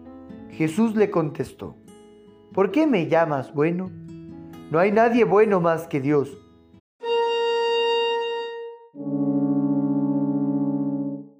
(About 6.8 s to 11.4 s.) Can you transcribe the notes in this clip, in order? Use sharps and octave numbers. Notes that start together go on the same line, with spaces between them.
A#4 A#5
D3 G#3 C#4